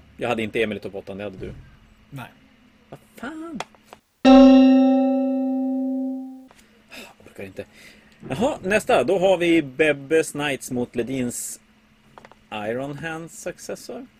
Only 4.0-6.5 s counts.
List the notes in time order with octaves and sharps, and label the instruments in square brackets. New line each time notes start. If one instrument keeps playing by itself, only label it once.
[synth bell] C4 C5 C#5 G5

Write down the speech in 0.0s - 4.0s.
Jag hade inte Emil i topp 8, det hade du. Nej. Vad fan?